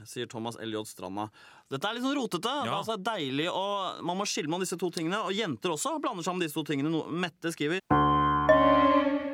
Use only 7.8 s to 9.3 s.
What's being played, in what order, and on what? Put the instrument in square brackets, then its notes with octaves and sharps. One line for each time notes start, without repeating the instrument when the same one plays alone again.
[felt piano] D2 [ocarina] C6
[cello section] C#4 D4 [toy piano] D#5 [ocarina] C6